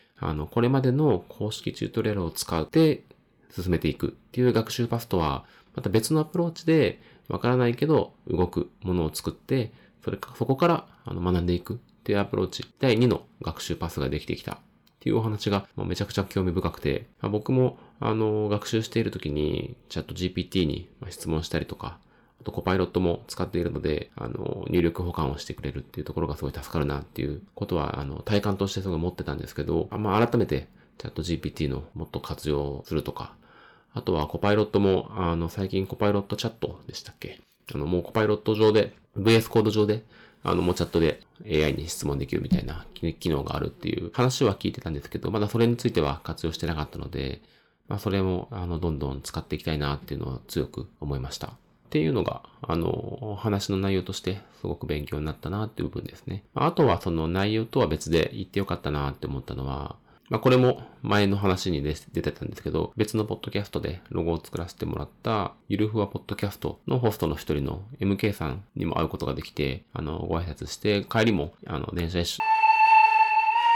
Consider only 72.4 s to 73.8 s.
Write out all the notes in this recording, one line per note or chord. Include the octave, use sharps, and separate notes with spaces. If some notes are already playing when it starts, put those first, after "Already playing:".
Already playing: A5
A#5